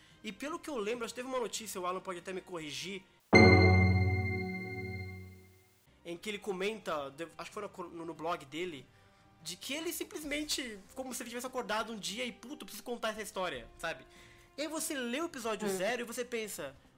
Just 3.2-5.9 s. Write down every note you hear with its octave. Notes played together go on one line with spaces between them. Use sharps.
F#2 A2 F#4 C7